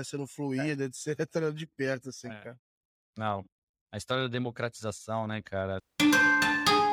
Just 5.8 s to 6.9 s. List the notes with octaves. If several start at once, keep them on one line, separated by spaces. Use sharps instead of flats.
D4
C5
A5
G#4